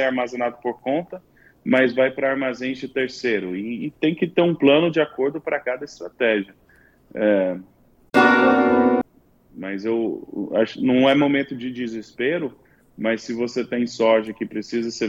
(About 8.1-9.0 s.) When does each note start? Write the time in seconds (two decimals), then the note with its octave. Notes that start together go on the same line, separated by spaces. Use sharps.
8.14 A#3 B3 D4 F#4 A#4
8.42 C4
8.68 B3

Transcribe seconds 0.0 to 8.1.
armazenado por conta, mas vai para armazéns de terceiro. E, e, tem que ter um plano de acordo para cada estratégia. É,